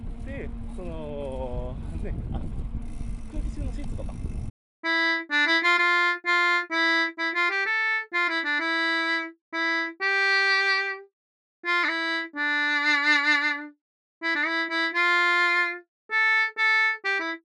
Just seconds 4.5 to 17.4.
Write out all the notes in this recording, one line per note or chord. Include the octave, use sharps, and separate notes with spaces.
E4
D4
E4
F4
F4
F4
E4
E4
F4
G4
A4
F4
E4
D4
E4
E4
G4
F4
D4
E4
D4
E4
D4
E4
E4
F4
A4
A4
G4
E4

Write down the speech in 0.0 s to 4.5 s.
てそのねあ空気中の湿度とか